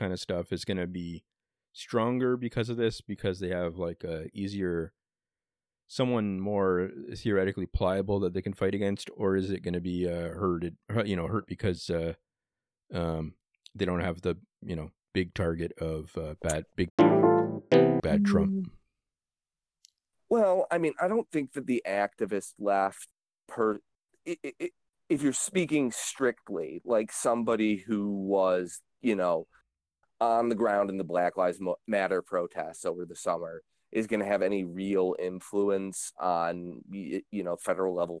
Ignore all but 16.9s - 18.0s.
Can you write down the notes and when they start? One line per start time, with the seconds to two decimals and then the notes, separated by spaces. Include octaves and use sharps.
16.99 A2 E3 G3 D4 F4
17.10 E4 G4
17.23 F4 A4
17.72 C3 E3 B3 G4 B4